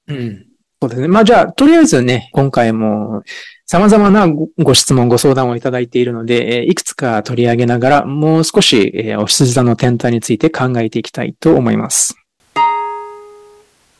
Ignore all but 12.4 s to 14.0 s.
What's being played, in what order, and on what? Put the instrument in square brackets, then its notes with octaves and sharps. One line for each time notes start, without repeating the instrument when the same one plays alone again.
[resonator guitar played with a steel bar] G#4 A#5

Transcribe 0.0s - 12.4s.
うん。そうですね。まあじゃあ、とりあえずね、今回も様々なご質問、ご相談をいただいているので、いくつか取り上げながら、もう少しお羊座の天体について考えていきたいと思います。